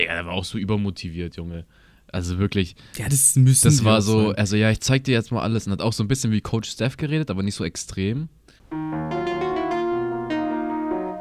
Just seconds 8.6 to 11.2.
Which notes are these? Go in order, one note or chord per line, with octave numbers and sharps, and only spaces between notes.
D#3
D#2
F#3 F4
F4
D#2
F#4
D#3
E4
A#3 F4
B2
A#3
A#3 D#4
A#3
D#4
F#3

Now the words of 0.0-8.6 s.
Digga, der war auch so übermotiviert, Junge. Also wirklich, Ja, das müssen das war so, also ja, ich zeig dir jetzt mal alles und hat auch so ein bisschen wie Coach Steph geredet, aber nicht so extrem.